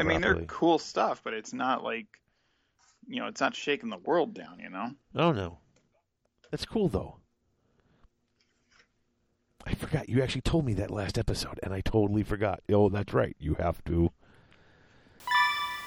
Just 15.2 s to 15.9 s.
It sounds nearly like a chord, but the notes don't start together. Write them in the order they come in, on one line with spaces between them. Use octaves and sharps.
B5 A6 D6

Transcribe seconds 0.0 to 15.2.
I mean properly. they're cool stuff, but it's not like you know, it's not shaking the world down, you know. Oh no, that's cool though. I forgot you actually told me that last episode, and I totally forgot. Oh, that's right. You have to.